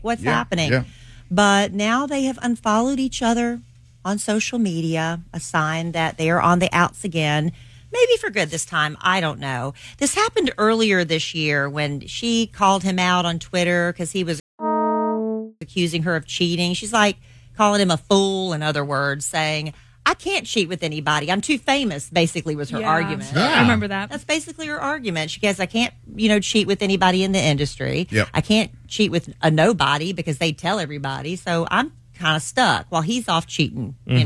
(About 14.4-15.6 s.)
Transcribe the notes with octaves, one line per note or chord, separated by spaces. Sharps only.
A3 D#4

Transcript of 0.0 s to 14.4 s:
What's Yeah, happening? yeah. But now they have unfollowed each other on social media, a sign that they are on the outs again. Maybe for good this time. I don't know. This happened earlier this year when she called him out on Twitter because he was